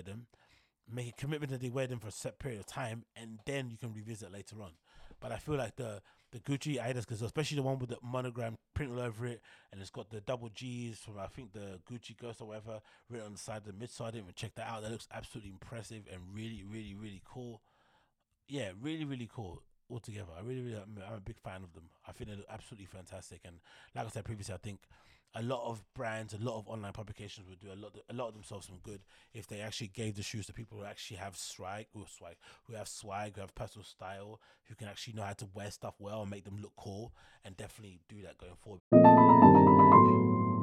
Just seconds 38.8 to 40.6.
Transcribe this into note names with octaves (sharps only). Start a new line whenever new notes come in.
A#2 F3 A3 C4 D#5
A5
B5
A#5
G2 D#3 G3 C4 A5
A#5
B5
B5
A2 F#3 B3 C6